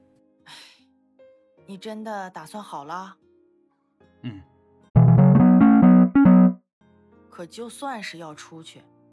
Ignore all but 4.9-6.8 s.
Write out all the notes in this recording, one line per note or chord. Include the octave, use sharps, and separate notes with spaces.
B2 E3
E3
C#3 F#3
A3
F#3 B3
A3 C#4
F#3 B3
C#4
F#3 B3